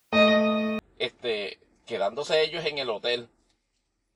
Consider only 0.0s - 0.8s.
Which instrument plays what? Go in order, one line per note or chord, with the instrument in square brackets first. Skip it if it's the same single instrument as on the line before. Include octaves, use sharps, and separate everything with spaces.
[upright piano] A3 [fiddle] D#5